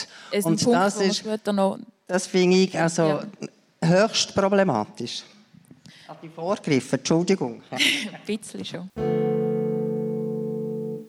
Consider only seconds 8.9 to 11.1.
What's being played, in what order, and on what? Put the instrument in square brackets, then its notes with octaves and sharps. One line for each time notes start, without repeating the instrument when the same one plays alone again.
[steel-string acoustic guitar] D3 F3 A3 B3